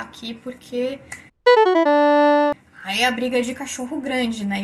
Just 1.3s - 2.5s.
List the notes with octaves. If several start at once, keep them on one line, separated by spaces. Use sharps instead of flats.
B4
A4
F#4
E4
D4